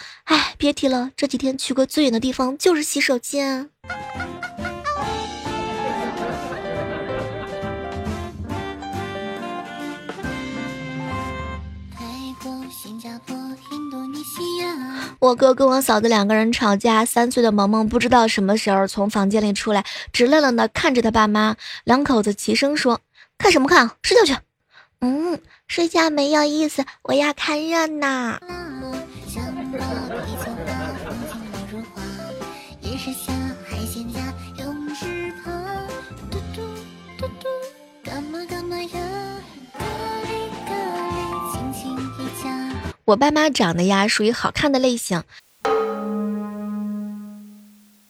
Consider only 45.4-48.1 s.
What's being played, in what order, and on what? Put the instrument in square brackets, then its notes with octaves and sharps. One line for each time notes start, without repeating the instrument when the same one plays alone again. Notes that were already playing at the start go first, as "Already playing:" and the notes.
[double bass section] G#3 [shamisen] C#4 [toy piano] A4 G5 D#6